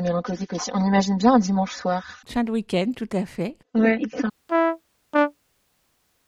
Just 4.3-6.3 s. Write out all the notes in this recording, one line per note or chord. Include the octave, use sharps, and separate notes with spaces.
E4
D4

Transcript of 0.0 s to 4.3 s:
mélancolique aussi. On imagine bien un dimanche soir. Fin de week-end, tout à fait. Oui, fin